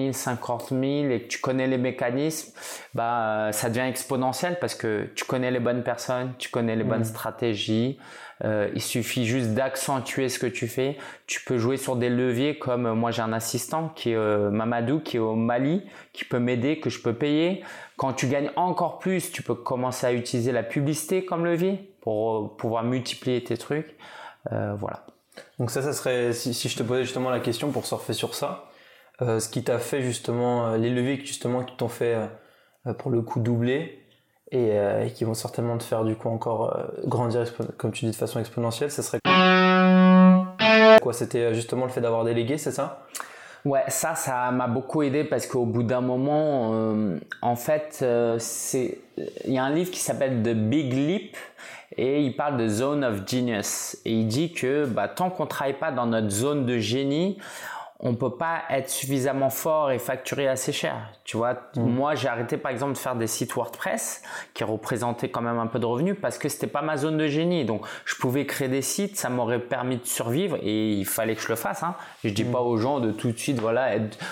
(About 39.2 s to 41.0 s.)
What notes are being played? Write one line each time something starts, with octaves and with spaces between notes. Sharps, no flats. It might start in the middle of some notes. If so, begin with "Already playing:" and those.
F#3
A3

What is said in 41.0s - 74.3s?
quoi? C'était justement le fait d'avoir délégué, c'est ça? Ouais, ça, ça m'a beaucoup aidé parce qu'au bout d'un moment, en fait, c'est, il y a un livre qui s'appelle The Big Leap et il parle de zone of genius. Et il dit que bah, tant qu'on travaille pas dans notre zone de génie on peut pas être suffisamment fort et facturer assez cher. Tu vois, mm. moi j'ai arrêté par exemple de faire des sites WordPress qui représentaient quand même un peu de revenus parce que c'était pas ma zone de génie. Donc je pouvais créer des sites, ça m'aurait permis de survivre et il fallait que je le fasse. Hein. Je dis mm. pas aux gens de tout de suite voilà être,